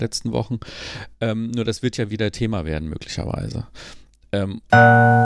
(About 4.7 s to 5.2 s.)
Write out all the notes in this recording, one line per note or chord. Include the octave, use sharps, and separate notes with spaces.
A#2 F#5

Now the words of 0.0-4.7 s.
letzten Wochen. Ähm, nur das wird ja wieder Thema werden möglicherweise. Ähm,